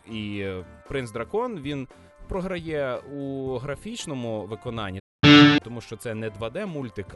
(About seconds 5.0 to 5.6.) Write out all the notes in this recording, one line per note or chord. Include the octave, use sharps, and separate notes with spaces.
D3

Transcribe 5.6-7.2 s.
тому що це не 2D-мультик,